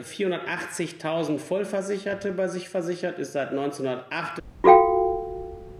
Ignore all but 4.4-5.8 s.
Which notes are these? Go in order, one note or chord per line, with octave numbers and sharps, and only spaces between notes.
F4 F#4 A4 F5 G5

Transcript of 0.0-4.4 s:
480.000 Vollversicherte bei sich versichert, ist seit 1908